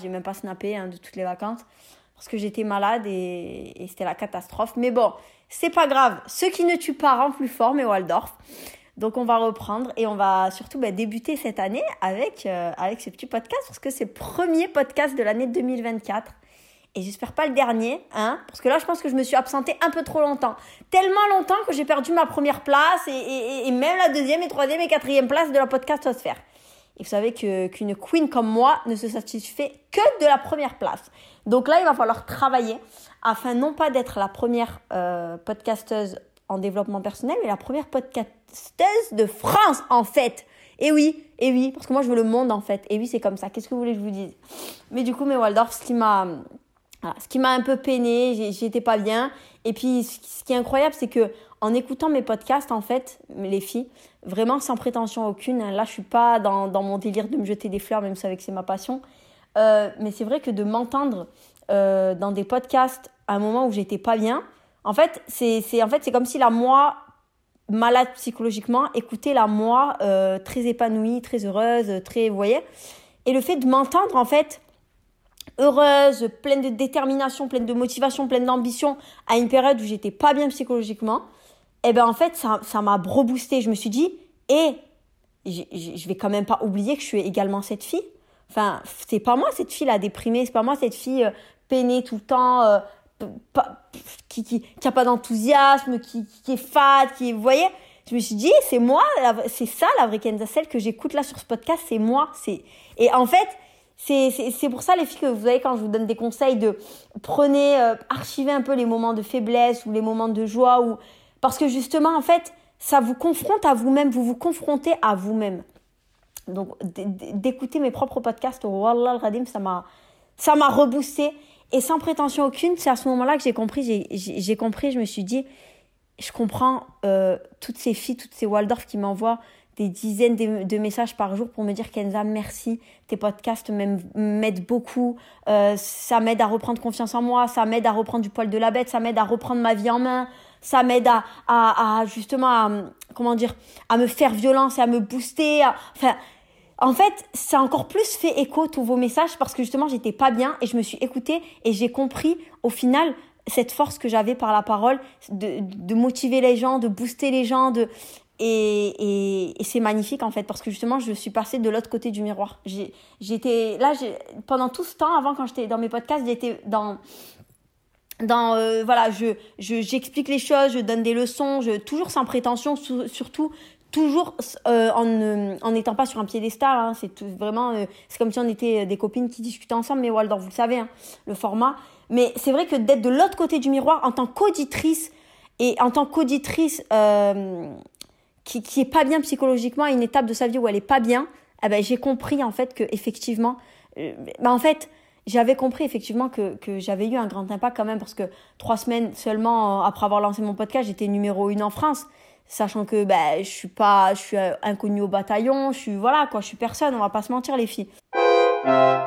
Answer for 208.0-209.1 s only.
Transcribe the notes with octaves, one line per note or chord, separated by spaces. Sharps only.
F4 G#4 B4 C5 G5
C3 C4 F4 E5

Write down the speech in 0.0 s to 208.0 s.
J'ai même pas snappé hein, de toutes les vacances parce que j'étais malade et, c'était la catastrophe. Mais bon, c'est pas grave. Ce qui ne tue pas rend plus fort, mais Waldorf. Donc on va reprendre et on va surtout bah, débuter cette année avec, euh, avec ce petit podcast parce que c'est le premier podcast de l'année 2024 et j'espère pas le dernier, hein, parce que là, je pense que je me suis absentée un peu trop longtemps. Tellement longtemps que j'ai perdu ma première place et, même la deuxième et troisième et quatrième place de la podcastosphère. Et vous savez que qu'une queen comme moi ne se satisfait que de la première place. Donc là, il va falloir travailler afin non pas d'être la première euh, podcasteuse en développement personnel, mais la première podcasteuse de France, en fait. Et oui, et oui, parce que moi, je veux le monde, en fait. Et oui, c'est comme ça. Qu'est-ce que vous voulez que je vous dise? Mais du coup, mais Waldorf, ce qui m'a ce qui m'a un peu peiné, j'étais pas bien. Et puis, ce qui est incroyable, c'est que en écoutant mes podcasts, en fait, les filles, vraiment sans prétention aucune, hein, là, je suis pas dans, mon délire de me jeter des fleurs, même si c'est ma passion. Euh, mais c'est vrai que de m'entendre euh, dans des podcasts à un moment où j'étais pas bien, en fait, c'est en fait comme si la moi malade psychologiquement écoutait la moi euh, très épanouie, très heureuse, très, vous voyez. Et le fait de m'entendre, en fait, heureuse, pleine de détermination, pleine de motivation, pleine d'ambition, à une période où j'étais pas bien psychologiquement, et eh ben en fait ça ça m'a reboosté. Je me suis dit, et je vais quand même pas oublier que je suis également cette fille. Enfin, c'est pas moi cette fille là déprimée, c'est pas moi cette fille euh, peinée tout le temps, euh, qui, qui qui a pas d'enthousiasme, qui, qui est fade, qui vous voyez. Je me suis dit, c'est moi, c'est ça la vraie Kenza, celle que j'écoute là sur ce podcast, c'est moi. C'est et en fait, c'est pour ça les filles que vous avez quand je vous donne des conseils de prenez euh, archivez un peu les moments de faiblesse ou les moments de joie ou parce que justement en fait ça vous confronte à vous-même, vous vous confrontez à vous-même. Donc d'écouter mes propres podcasts, wallah al ça m'a ça m'a reboosté et sans prétention aucune, c'est à ce moment-là que j'ai compris, j'ai compris, je me suis dit je comprends euh, toutes ces filles, toutes ces Waldorf qui m'envoient des dizaines de, messages par jour pour me dire Kenza merci tes podcasts m'aident beaucoup euh, ça m'aide à reprendre confiance en moi ça m'aide à reprendre du poil de la bête ça m'aide à reprendre ma vie en main ça m'aide à, à, justement à, comment dire à me faire violence et à me booster enfin en fait, ça encore plus fait écho tous vos messages parce que justement, j'étais pas bien et je me suis écoutée et j'ai compris au final cette force que j'avais par la parole de, de motiver les gens, de booster les gens, de et, c'est magnifique en fait parce que justement je suis passée de l'autre côté du miroir. J'étais là pendant tout ce temps avant quand j'étais dans mes podcasts j'étais dans dans euh, voilà je j'explique les choses, je donne des leçons, je toujours sans prétention surtout toujours euh, en en n'étant pas sur un piédestal. Hein, c'est vraiment, euh, c'est comme si on était des copines qui discutaient ensemble. Mais Waldorf, vous le savez, hein, le format. Mais c'est vrai que d'être de l'autre côté du miroir en tant qu'auditrice et en tant qu'auditrice euh, qui qui est pas bien psychologiquement à une étape de sa vie où elle est pas bien, eh ben j'ai compris en fait que effectivement, euh, ben en fait j'avais compris effectivement que, que j'avais eu un grand impact quand même parce que trois semaines seulement après avoir lancé mon podcast, j'étais numéro une en France sachant que ben je suis pas je suis inconnue au bataillon je suis voilà quoi je suis personne on va pas se mentir les filles.